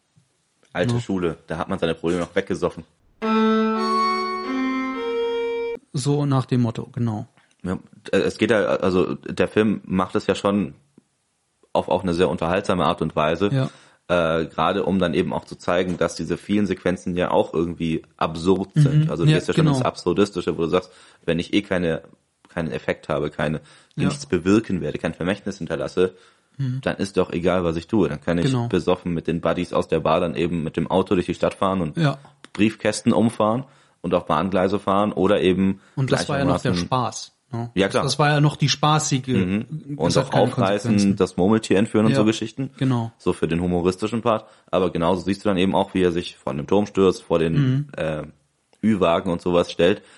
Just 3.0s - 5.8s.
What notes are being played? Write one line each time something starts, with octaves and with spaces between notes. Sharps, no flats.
A3
F#4 C#6
C4
A#4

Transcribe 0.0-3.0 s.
Alte Schule, da hat man seine Probleme noch weggesoffen.